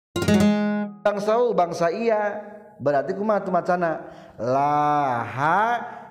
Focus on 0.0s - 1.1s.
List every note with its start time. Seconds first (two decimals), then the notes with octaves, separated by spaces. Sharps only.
0.16 F4
0.22 A#3
0.28 G#3
0.34 F#3
0.40 G#3